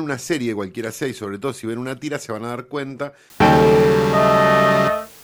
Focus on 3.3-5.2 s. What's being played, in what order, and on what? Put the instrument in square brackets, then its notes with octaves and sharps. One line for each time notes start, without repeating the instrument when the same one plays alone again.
[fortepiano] D#2 G5 [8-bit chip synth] C#3 F#3 G3 [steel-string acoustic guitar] A4
[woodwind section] A3 D#5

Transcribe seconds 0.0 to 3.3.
una serie, cualquiera sea, y sobre todo si ven una tira, se van a dar cuenta